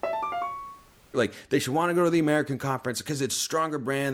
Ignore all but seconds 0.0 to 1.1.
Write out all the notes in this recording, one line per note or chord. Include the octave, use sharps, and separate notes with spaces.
E5
A5
D6
F5
C#6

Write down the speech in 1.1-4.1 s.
Like they should want to go to the American Conference because it's stronger brand.